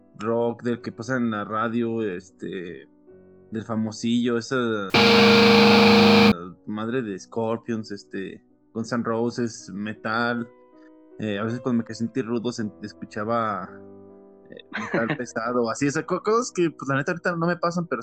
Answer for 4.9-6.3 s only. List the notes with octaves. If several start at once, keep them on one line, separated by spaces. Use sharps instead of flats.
G#2 A#3